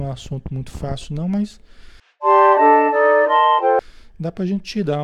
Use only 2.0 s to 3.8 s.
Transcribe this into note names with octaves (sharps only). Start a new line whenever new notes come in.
G4 D5 A5 C6
D4 A4 D#5 A5
D#4 A4 D5
A#4 D#5 A5 C6
F4 A4 C5 G5